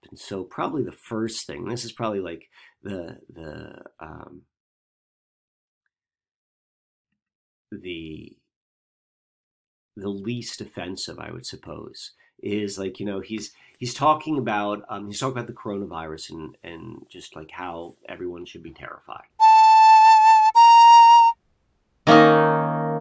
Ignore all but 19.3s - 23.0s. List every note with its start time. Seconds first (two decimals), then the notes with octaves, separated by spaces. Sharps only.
19.40 A5
20.55 A#5
22.07 D#3 A#3 C#4 D#4